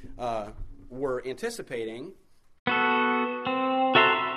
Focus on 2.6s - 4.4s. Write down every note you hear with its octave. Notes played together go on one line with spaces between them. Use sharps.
B3 F#4 A4
C4
F#4 A4 E5 A#5 C6
B5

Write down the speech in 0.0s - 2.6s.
uh, were anticipating